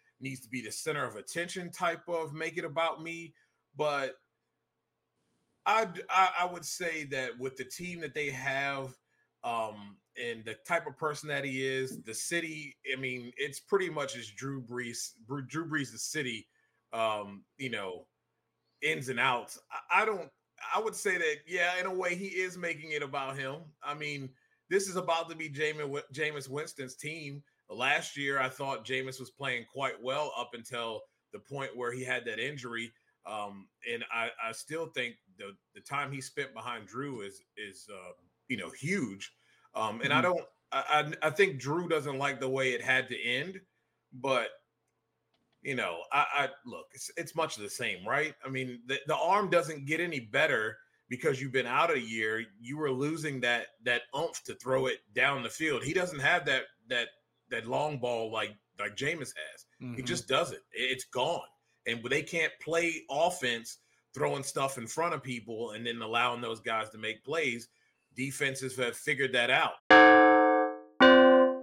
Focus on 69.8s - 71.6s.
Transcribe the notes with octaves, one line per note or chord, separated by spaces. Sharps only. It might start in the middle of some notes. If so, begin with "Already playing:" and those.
D#4 A4 C5 F#5 D6 G#6
C4 F4 C5 D5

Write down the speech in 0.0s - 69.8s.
needs to be the center of attention type of make it about me. But I I, would say that with the team that they have, um, and the type of person that he is, the city. I mean, it's pretty much as Drew Brees, Drew Brees, the city. Um, you know, ins and outs. I, I don't. I would say that yeah, in a way, he is making it about him. I mean, this is about to be Jameis, Jameis Winston's team. Last year, I thought Jameis was playing quite well up until the point where he had that injury. Um, and I, I still think the the time he spent behind Drew is is uh, you know huge. Um, and I don't. I, I I think Drew doesn't like the way it had to end, but you know, I, I look, it's, it's much the same, right? I mean, the, the arm doesn't get any better because you've been out a year. You were losing that that oomph to throw it down the field. He doesn't have that that that long ball like like Jameis has. He Mhm. just doesn't. It's gone. And they can't play offense throwing stuff in front of people and then allowing those guys to make plays. Defenses have figured that out.